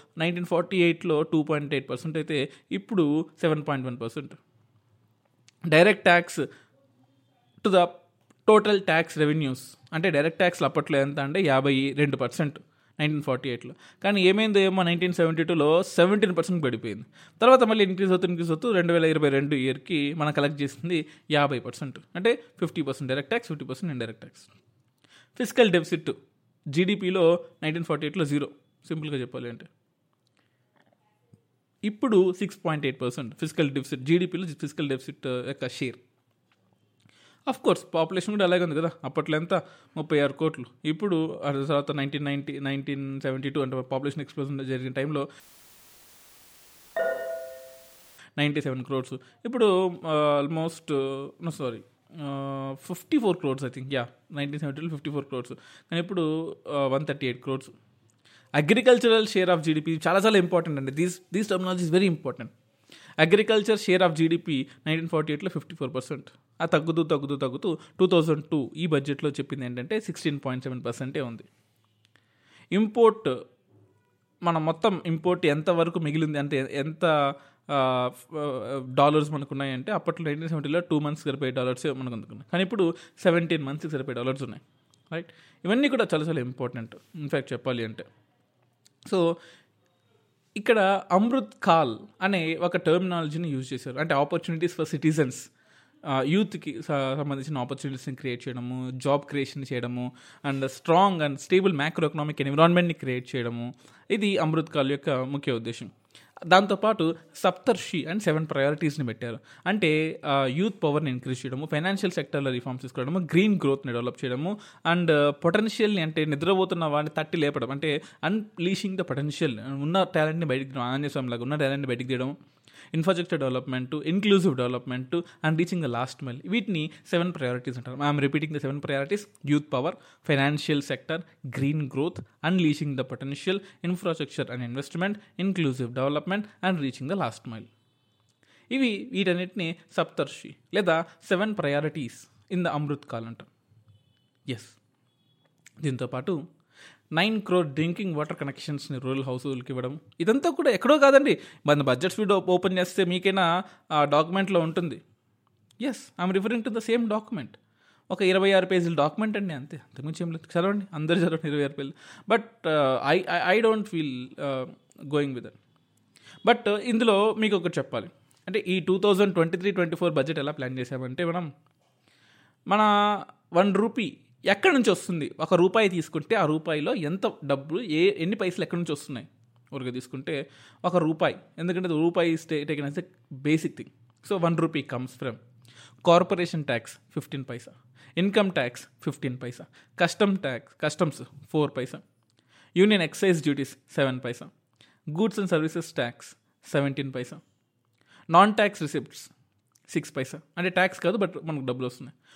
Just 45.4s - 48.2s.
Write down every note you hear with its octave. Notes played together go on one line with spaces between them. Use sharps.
C5 E5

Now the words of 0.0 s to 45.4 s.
nineteen forty ఎయిట్లో two point eight percent అయితే ఇప్పుడు seven point one percent. Direct tax to the total tax revenues అంటే direct ట్యాక్స్లు అప్పట్లో ఎంత అంటే యాభై రెండు పర్సెంట్. నైన్టీన్ ఫార్టీ ఎయిట్లో. కానీ ఏమైందో ఏమో నైన్టీన్ సెవెంటీ టూలో సెవెంటీన్ పర్సెంట్ పడిపోయింది. తర్వాత మళ్ళీ ఇంక్రీజ్ అవుతూ ఇంక్రీజ్ అవుతూ రెండు వేల ఇరవై రెండు ఇయర్కి మనం కలెక్ట్ చేసింది యాభై పర్సెంట్. అంటే fifty percent direct tax fifty percent indirect tax. Physical deficit జీడిపిలో నైన్టీన్ ఫార్టీ ఎయిట్లో జీరో. సింపుల్గా చెప్పాలి అంటే. ఇప్పుడు six point eight percent physical deficit జీడిపిలో ఫిజికల్ డెఫిసిట్ యొక్క షేర్. అఫ్ కోర్స్ పాపులేషన్ కూడా అలాగే ఉంది కదా. అప్పట్లో ఎంత? ముప్పై ఆరు కోట్లు. ఇప్పుడు ఆ తర్వాత nineteen ninety nineteen seventy two అంటే పాపులేషన్ ఎక్స్ప్లోజన్ జరిగిన టైంలో